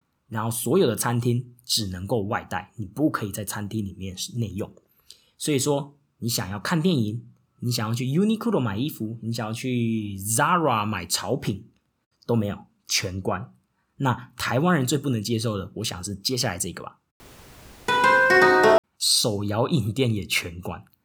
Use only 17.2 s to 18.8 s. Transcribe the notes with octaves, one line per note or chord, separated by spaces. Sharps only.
B4
C5
F#4
D#4
A3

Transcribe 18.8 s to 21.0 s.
手摇饮店也全关。